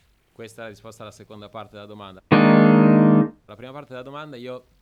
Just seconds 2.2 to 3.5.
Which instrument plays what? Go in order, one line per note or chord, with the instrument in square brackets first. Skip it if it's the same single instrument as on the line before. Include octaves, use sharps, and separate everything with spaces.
[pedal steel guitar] D#3 G#3 A#3 D4 D#4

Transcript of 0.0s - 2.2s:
Questa è la risposta alla seconda parte della domanda.